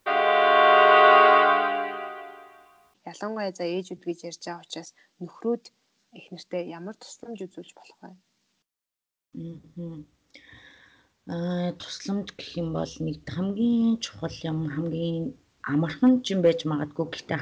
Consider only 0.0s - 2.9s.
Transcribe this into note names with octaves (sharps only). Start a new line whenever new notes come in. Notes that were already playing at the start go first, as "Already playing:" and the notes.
D3 G#3 F#4 G4 F5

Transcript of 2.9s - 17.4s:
ялангуяа за ээжүүд гэж ярьж байгаа учраас нөхрөөд их нэртэй ямар тусламж үзүүлж болох вэ? Аа тусламж гэх юм бол нэг хамгийн чухал юм хамгийн амархан ч юм байж магадгүй гэхдээ